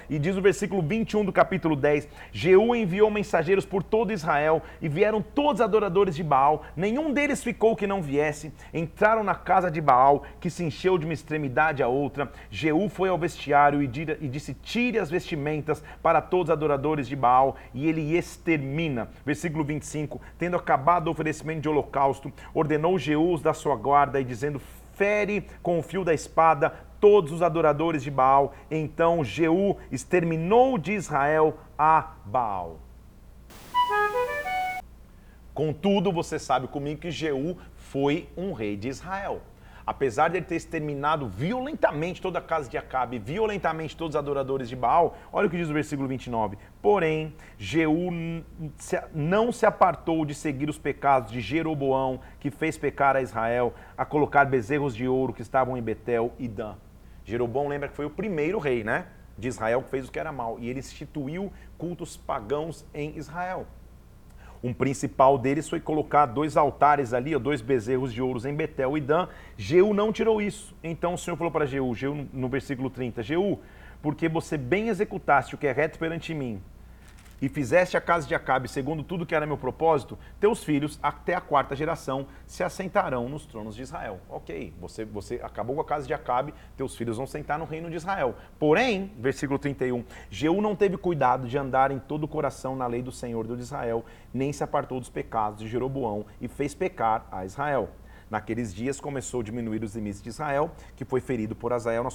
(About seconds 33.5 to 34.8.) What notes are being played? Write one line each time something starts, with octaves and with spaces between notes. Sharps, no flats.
B5
G#4
B4
D5
F#5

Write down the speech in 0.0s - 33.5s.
E diz o versículo 21 do capítulo 10: Jeú enviou mensageiros por todo Israel e vieram todos os adoradores de Baal. Nenhum deles ficou que não viesse. Entraram na casa de Baal, que se encheu de uma extremidade à outra. Jeú foi ao vestiário e disse: Tire as vestimentas para todos os adoradores de Baal, e ele extermina. Versículo 25: Tendo acabado o oferecimento de holocausto, ordenou Jeú Jeus da sua guarda e dizendo: fere com o fio da espada todos os adoradores de Baal. Então Jeú exterminou de Israel a Baal.